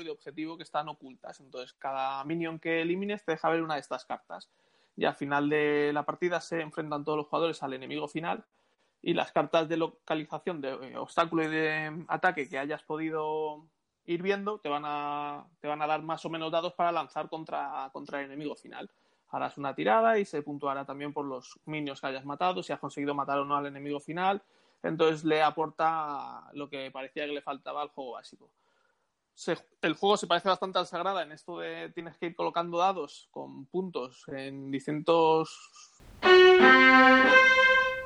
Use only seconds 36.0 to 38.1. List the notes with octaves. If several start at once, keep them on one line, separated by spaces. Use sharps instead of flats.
F#4
C4
C5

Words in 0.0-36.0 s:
de objetivo que están ocultas. Entonces, cada minion que elimines te deja ver una de estas cartas. Y al final de la partida se enfrentan todos los jugadores al enemigo final y las cartas de localización de eh, obstáculo y de ataque que hayas podido ir viendo te van a, te van a dar más o menos dados para lanzar contra, contra el enemigo final. Harás una tirada y se puntuará también por los minions que hayas matado, si has conseguido matar o no al enemigo final. Entonces le aporta lo que parecía que le faltaba al juego básico. el juego se parece bastante al Sagrada en esto de tienes que ir colocando dados con puntos en distintos